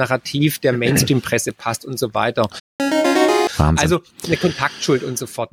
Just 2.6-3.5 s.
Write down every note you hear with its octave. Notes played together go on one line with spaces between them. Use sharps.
C#4
D#4
C#4 F4
D#4 F#4
F4 G#4